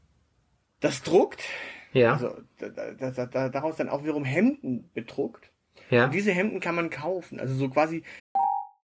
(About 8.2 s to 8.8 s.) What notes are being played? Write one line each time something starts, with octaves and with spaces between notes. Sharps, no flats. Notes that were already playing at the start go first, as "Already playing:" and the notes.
G5 G#5 A#5